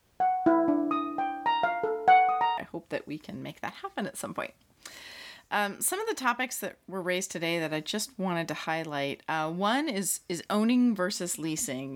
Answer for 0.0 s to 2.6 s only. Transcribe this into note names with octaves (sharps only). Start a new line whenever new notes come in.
F#5
E4
D4
D#6
G5
A#5
F5
A4
F#5
D#6
A#5